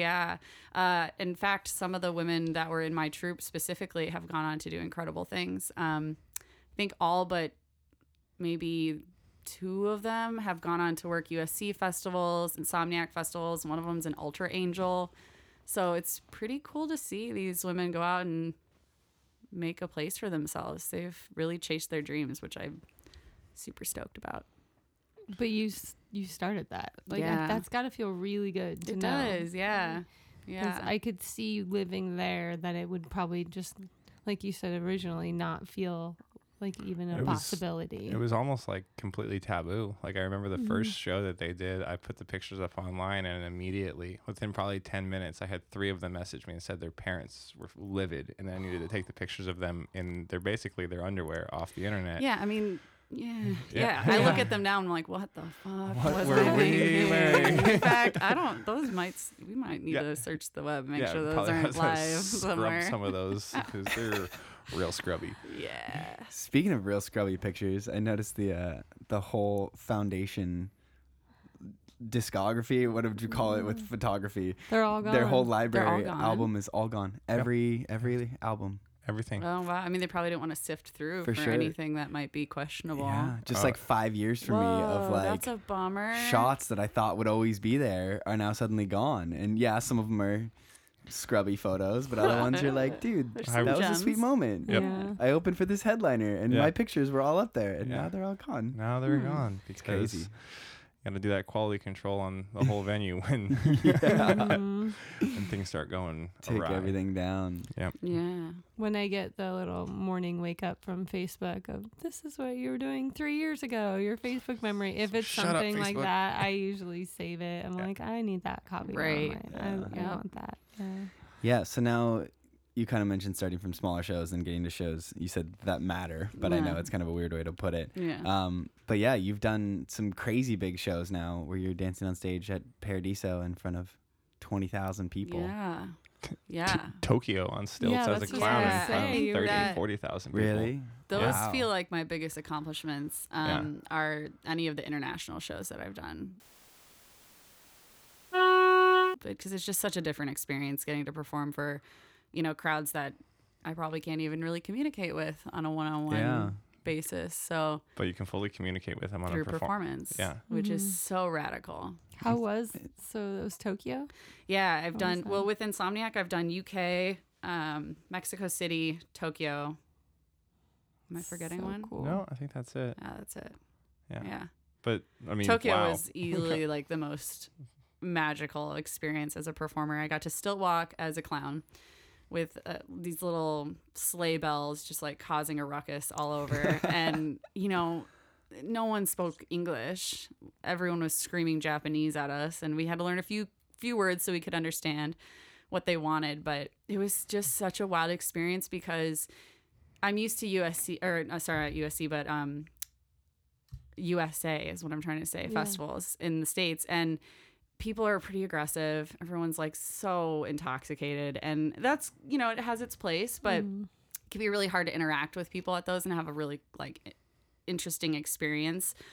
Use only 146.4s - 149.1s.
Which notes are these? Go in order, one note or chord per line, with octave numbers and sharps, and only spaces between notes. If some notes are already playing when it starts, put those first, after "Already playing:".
F#4